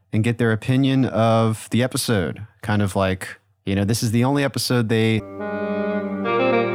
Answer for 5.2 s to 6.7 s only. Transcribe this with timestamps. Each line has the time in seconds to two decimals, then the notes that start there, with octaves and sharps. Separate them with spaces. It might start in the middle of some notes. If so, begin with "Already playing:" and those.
Already playing: G2 G3
5.39 G#3
6.25 A#2 G3 A#3
6.38 C4
6.50 A#3